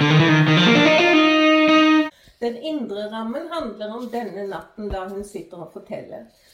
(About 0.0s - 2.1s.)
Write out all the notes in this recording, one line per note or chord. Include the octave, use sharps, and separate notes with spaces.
D3
D#3
E3
D#3
D#3
F3
A#3
D4
D#4
F4
D#4
D#4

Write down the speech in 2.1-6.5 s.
Den indre rammen handler om denne natten da hun sitter og forteller.